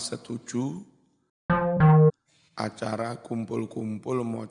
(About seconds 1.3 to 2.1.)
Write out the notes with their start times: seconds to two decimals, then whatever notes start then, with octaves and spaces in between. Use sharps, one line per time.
1.50 F3
1.80 D#3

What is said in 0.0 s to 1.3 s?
setuju